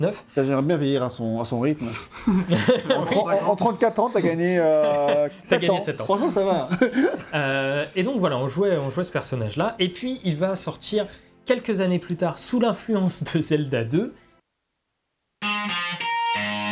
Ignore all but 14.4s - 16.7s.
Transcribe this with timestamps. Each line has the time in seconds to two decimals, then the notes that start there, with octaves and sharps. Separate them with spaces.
15.43 G#3
15.69 F3
16.01 A#4
16.36 G#2